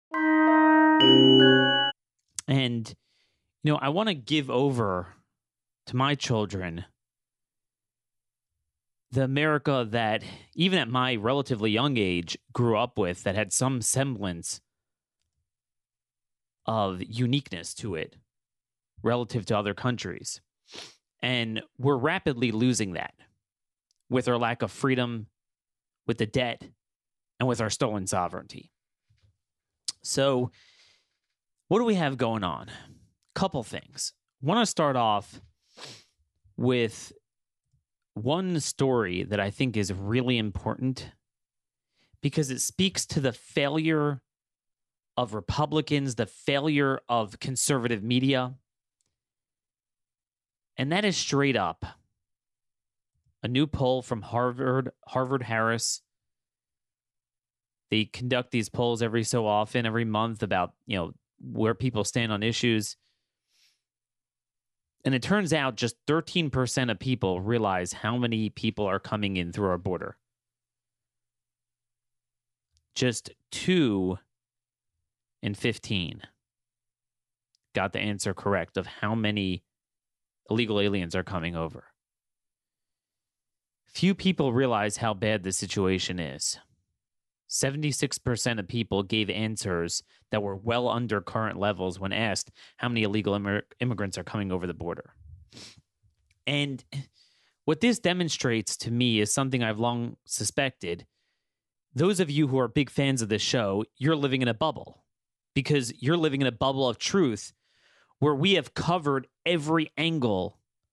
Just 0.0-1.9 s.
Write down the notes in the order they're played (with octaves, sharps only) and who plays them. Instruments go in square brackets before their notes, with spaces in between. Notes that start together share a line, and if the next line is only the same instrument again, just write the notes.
[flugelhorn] D#4 [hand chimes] C6 G6 B6
[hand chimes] E5
[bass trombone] C3 [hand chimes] D4 E4 C5 [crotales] F#7
[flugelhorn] C#4 [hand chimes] F#6 G#6